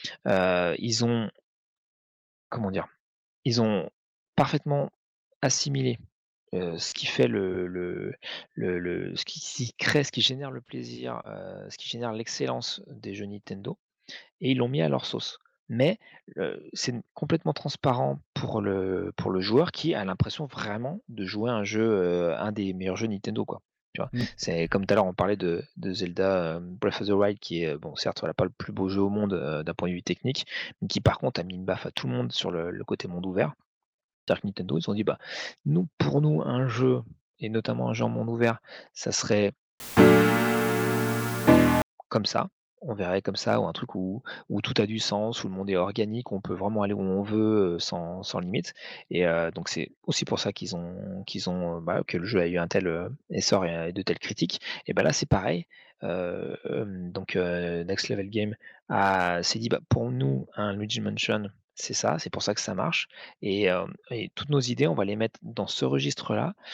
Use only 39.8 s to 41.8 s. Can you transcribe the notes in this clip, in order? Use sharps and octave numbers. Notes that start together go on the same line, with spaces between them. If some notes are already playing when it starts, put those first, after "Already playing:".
A#2 F#3 A3 D4
E2 B2 G#3 B3 D4